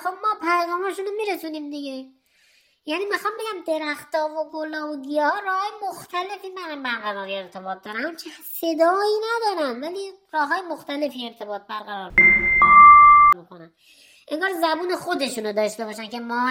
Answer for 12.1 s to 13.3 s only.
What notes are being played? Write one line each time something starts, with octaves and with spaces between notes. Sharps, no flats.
C7
D6